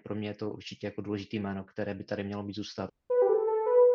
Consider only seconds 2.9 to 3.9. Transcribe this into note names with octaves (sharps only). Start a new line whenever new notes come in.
B4
G4
A4
A4
B4